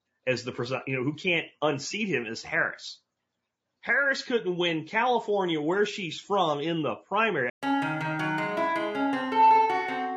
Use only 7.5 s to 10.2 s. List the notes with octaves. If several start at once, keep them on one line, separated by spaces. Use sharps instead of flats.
C#4
D#3
D#3
F#3
G#3
E4
G#3
C#4
C4
A4
A4
F#4
C4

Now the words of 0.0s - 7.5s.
as the present, you know, who can't unseat him is Harris. Harris couldn't win California where she's from in the primary.